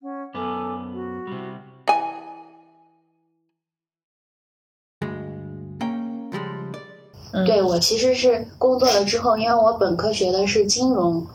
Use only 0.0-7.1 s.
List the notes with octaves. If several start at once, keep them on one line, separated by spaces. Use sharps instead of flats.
C#4 F#5
F#2 B3 A4 G#5 D6
F#4
C3 G3
E3 G#5
D2 G2 G#3
A#3 C#4 G5
C#2 F3 G3 G#3
D5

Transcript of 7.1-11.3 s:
对我其实是工作了之后，因为我本科学的是金融。